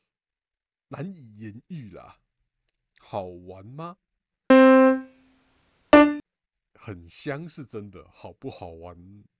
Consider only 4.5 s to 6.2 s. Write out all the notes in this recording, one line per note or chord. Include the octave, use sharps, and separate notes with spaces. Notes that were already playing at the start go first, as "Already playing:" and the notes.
Already playing: C4
D4